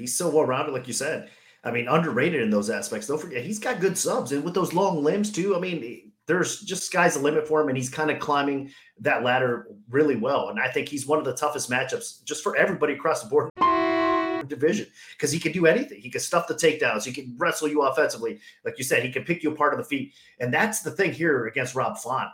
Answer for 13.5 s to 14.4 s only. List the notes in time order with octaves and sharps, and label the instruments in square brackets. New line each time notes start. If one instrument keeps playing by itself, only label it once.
[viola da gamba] E4 F#4 [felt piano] C6